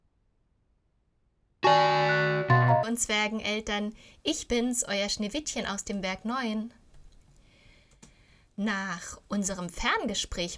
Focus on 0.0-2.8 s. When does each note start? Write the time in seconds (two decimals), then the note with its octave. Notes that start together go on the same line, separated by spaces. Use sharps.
1.64 F#4 D5 G#5 A5 C#6
2.09 F#6
2.50 B2 F5 C6 A6
2.68 D#5 F5 A#5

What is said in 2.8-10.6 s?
und Zwergeneltern, ich bin's, euer Schneewittchen aus dem Berg 9. Nach unserem Ferngespräch